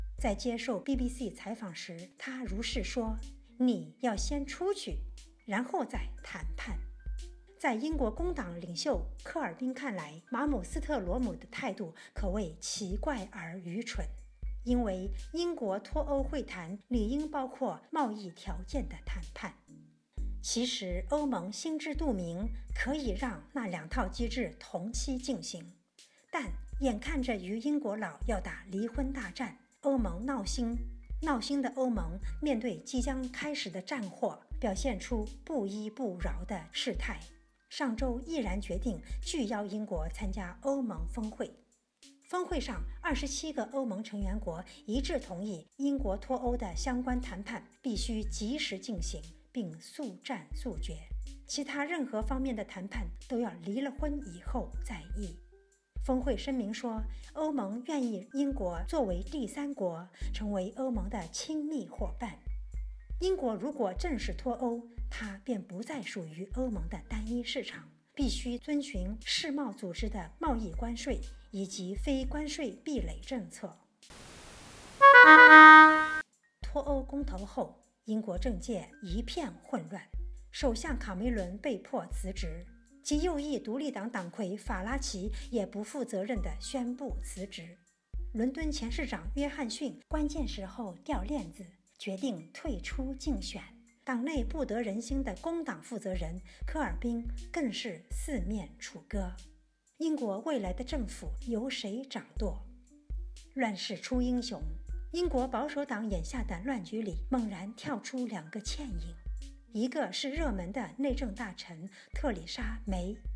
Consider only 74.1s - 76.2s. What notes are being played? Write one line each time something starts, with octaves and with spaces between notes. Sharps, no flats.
C#5
B4
D#4
B4
D#4